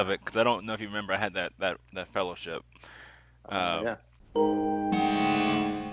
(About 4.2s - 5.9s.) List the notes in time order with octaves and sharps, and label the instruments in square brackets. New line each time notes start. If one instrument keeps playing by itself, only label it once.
[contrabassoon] G#2 [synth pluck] A#4 [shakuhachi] G5
[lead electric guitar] A3 F#5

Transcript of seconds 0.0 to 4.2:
of it because I don't know if you remember. I had that that that fellowship, um, Uh, yeah.